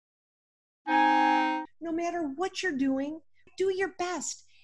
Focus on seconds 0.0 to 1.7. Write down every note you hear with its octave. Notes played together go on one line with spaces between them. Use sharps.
C4 D#4 G#5